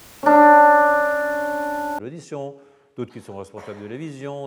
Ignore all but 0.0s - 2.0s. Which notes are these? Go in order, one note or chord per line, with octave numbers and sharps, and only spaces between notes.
C#4 D4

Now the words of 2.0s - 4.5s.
de l'audition, d'autres qui sont responsables de la vision,